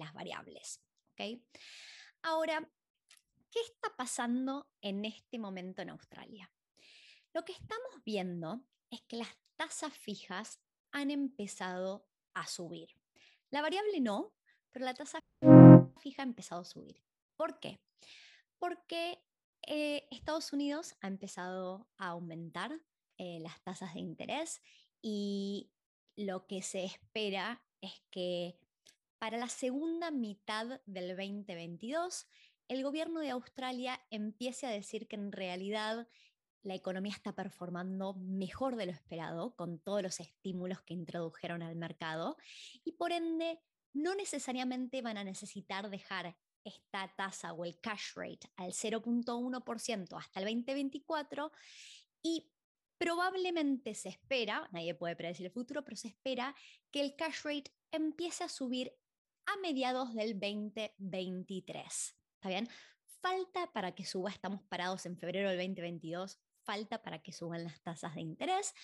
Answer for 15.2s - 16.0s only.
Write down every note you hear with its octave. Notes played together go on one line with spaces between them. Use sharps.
C3 F3 C4 D#4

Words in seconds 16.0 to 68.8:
fija ha empezado a subir. ¿Por qué? Porque eh, Estados Unidos ha empezado a aumentar eh, las tasas de interés y lo que se espera es que para la segunda mitad del 2022 el gobierno de Australia empiece a decir que en realidad la economía está performando mejor de lo esperado con todos los estímulos que introdujeron al mercado y por ende no necesariamente van a necesitar dejar esta tasa o el cash rate al 0.1% hasta el 2024 y probablemente se espera, nadie puede predecir el futuro, pero se espera que el cash rate empiece a subir a mediados del 2023. ¿Está bien? falta para que suba, estamos parados en febrero del 2022, falta para que suban las tasas de interés,